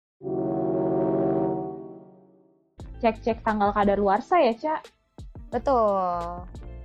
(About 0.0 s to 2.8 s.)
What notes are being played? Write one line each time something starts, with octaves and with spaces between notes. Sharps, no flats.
D#2 C#3 F#3 E4 F#4 G4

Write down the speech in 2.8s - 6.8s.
cek-cek tanggal kadaluarsa ya, Ca. Betul.